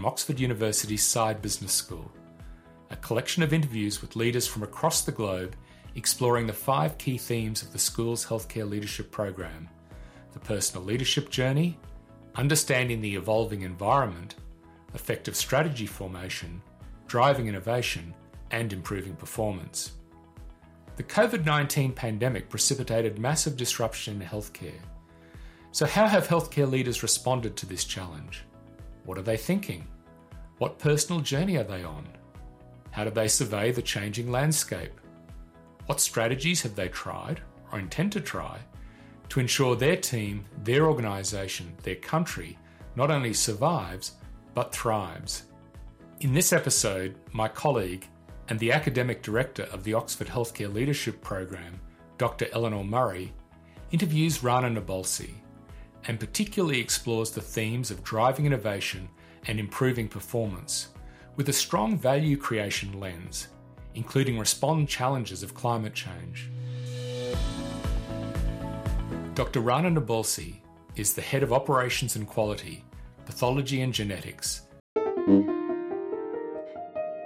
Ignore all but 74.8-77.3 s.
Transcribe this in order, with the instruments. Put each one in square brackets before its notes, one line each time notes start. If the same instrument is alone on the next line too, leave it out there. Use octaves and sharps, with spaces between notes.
[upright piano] A4
G4
F4
[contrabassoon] G2 [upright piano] D#4
[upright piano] F4
F4
G4
A4
A#4
D#5
F5
D#5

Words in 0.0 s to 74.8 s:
Oxford University's Saïd Business School, a collection of interviews with leaders from across the globe exploring the five key themes of the school's healthcare leadership program the personal leadership journey, understanding the evolving environment, effective strategy formation, driving innovation, and improving performance. The COVID 19 pandemic precipitated massive disruption in healthcare. So, how have healthcare leaders responded to this challenge? What are they thinking? What personal journey are they on? How do they survey the changing landscape? What strategies have they tried or intend to try to ensure their team, their organisation, their country not only survives but thrives? In this episode, my colleague and the academic director of the Oxford Healthcare Leadership Program, Dr. Eleanor Murray, interviews Rana Nabulsi and particularly explores the themes of driving innovation and improving performance with a strong value creation lens, including respond challenges of climate change. Dr. Rana Nabulsi is the head of operations and quality, pathology and genetics